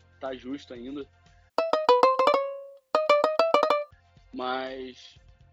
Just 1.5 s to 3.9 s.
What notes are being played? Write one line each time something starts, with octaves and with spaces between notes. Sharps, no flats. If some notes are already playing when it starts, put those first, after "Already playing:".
E5
D#5
B4
C5
C5
D5
C#5
D#5
D5
D#5
E5
D5
D#5
D5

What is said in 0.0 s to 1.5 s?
tá justo ainda.